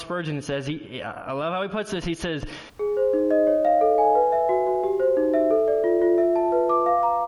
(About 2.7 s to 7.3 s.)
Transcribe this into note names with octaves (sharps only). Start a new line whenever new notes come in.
G#4
C5
D#4
D#5
C#5
F5
A4
G#5
B4
E5
F#4
F#4
G4
C5
D#4
E5
A4
D5
F4
F4
E5
A5
B4
D6
F5
A#5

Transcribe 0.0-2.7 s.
Spurgeon says, he, I love how he puts this. He says,